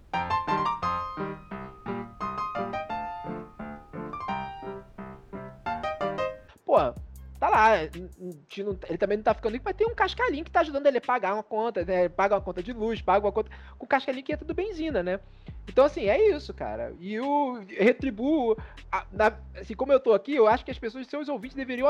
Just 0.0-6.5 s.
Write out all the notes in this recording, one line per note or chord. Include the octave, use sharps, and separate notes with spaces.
F2 G5 A#5
A5 C6
D#3 G3 A5 C6
C6
A#5 D6
F2 C6 D#6
D#3 G3
C2
A#2 G3
C2 C6 D#6
C6 D#6
A#2 G3 D5 F5
D#5 G5
D2 F5 A5
D3 F3 A3
D2
D3 F3 A3
D6
C6
C2 G5 A#5
C3 G3
C2
C3 G3
D#2 F5 A5
D#5 G5
D#3 G3 D5 F5
C5 D#5